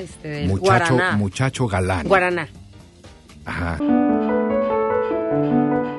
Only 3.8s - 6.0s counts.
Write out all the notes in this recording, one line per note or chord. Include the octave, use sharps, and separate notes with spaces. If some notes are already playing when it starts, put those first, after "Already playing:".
Already playing: D4
B3
A3
B4
C#5
A4
B4
E4
D3
B3
B4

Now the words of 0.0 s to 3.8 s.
Este, Muchacho, guaraná. muchacho galán. Guaraná. Ajá.